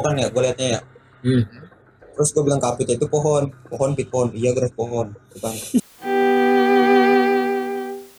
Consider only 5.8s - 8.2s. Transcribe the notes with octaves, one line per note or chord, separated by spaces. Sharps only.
B3 G4